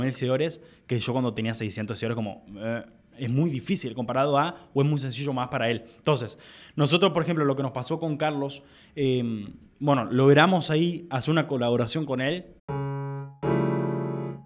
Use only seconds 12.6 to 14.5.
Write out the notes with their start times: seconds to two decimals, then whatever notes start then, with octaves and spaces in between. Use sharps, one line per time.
12.69 C#3
13.43 C#3 F3 G3 A3 E4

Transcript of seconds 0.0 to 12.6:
mil seguidores, que yo cuando tenía 600 seguidores como... Eh, es muy difícil comparado a, o es muy sencillo más para él. Entonces, nosotros, por ejemplo, lo que nos pasó con Carlos, em, bueno, logramos ahí hacer una colaboración con él.